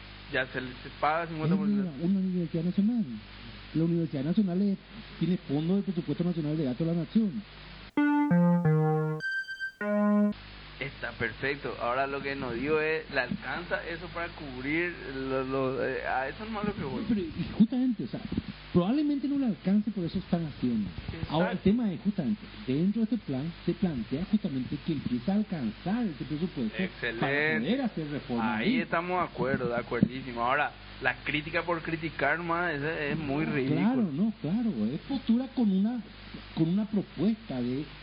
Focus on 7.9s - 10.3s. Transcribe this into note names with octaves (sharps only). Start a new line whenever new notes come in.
D4
F3
D#3
G6
G#3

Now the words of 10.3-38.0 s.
Está perfecto. Ahora lo que nos digo es, ¿le alcanza eso para cubrir lo, lo- eh, a eso no es lo que voy? Pero y justamente, o sea, probablemente no le alcance, por eso están haciendo. Ahora, el tema es justamente, dentro de este plan se plantea justamente que empieza a alcanzar este presupuesto para Excelente. poder hacer reformas. Ahí estamos de acuerdo, de acuerdísimo. Ahora, la crítica por criticar más es, es muy ridículo. Claro, no, claro, es postura con una con una propuesta de